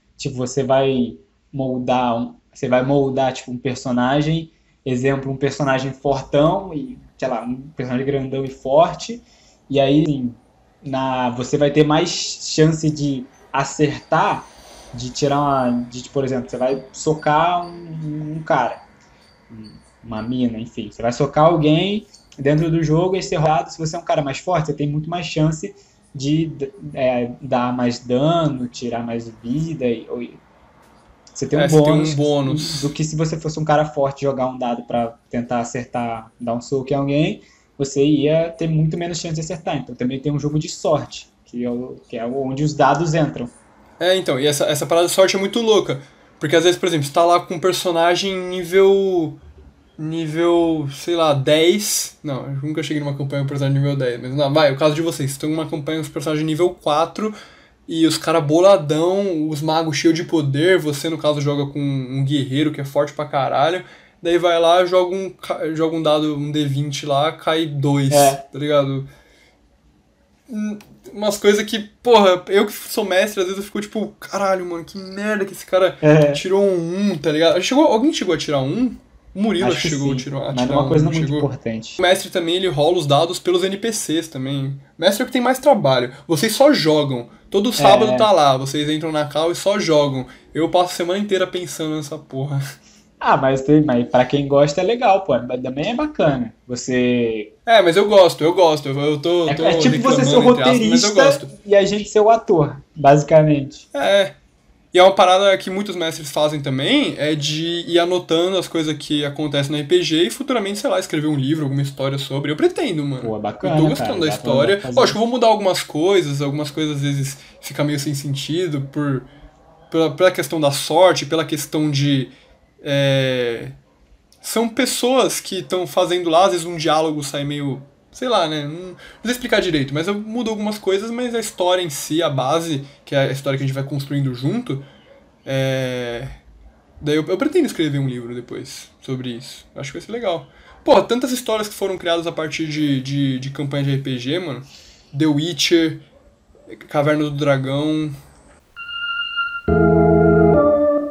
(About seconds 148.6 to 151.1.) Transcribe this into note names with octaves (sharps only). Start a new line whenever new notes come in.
F6
E2 A3 E4 G#4 F5
D4 D5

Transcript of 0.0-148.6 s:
Tipo, você vai moldar um, você vai moldar tipo um personagem, exemplo, um personagem fortão e, sei lá, um personagem grandão e forte, e aí assim, na você vai ter mais chance de acertar, de tirar uma, de, por exemplo, você vai socar um, um cara, uma mina, enfim, você vai socar alguém dentro do jogo e ser rodado, se você é um cara mais forte, você tem muito mais chance de é, dar mais dano, tirar mais vida, e, ou, você tem um, É, você tem um bônus, bônus. do que se você fosse um cara forte jogar um dado pra tentar acertar, dar um soco em alguém, você ia ter muito menos chance de acertar. Então também tem um jogo de sorte, que é, o, que é onde os dados entram. É, então, e essa, essa parada de sorte é muito louca. Porque às vezes, por exemplo, você tá lá com um personagem nível. Nível, sei lá, 10. Não, eu nunca cheguei numa campanha com um personagem nível 10, mas não, vai, é o caso de vocês. Estão numa campanha com um personagem nível 4 e os caras boladão, os magos cheios de poder, você no caso joga com um guerreiro que é forte pra caralho. Daí vai lá, joga um, joga um dado, um D20 lá, cai 2, É. tá ligado? Hum, Umas coisas que, porra, eu que sou mestre, às vezes eu fico tipo, caralho, mano, que merda que esse cara É. tirou um 1, tá ligado? Chegou, alguém chegou a tirar um? O Murilo Acho chegou a tirar, mas é uma coisa não muito chegou. importante. O mestre também, ele rola os dados pelos NPCs também. O mestre é o que tem mais trabalho. Vocês só jogam. Todo sábado É. tá lá, vocês entram na cal e só jogam. Eu passo a semana inteira pensando nessa porra. Ah, mas, mas pra quem gosta é legal, pô. Mas Também é bacana. Você. É, mas eu gosto, eu gosto. Eu, eu tô, É, tô é tipo você ser o aspas, roteirista gosto. e a gente ser o ator, basicamente. É. E é uma parada que muitos mestres fazem também, é de ir anotando as coisas que acontecem no RPG e futuramente, sei lá, escrever um livro, alguma história sobre. Eu pretendo, mano. Pô, é bacana. eu tô gostando cara, da história. Lógico, eu vou mudar algumas coisas, algumas coisas às vezes fica meio sem sentido por pela, pela questão da sorte, pela questão de. é, são pessoas que estão fazendo lá, às vezes um diálogo sai meio. Sei lá, né? Não, não sei explicar direito, mas eu mudo algumas coisas, mas a história em si, a base, que é a história que a gente vai construindo junto, é. Daí eu, eu pretendo escrever um livro depois sobre isso. Acho que vai ser legal. Porra, tantas histórias que foram criadas a partir de, de, de campanha de RPG, mano. The Witcher, Caverna do Dragão,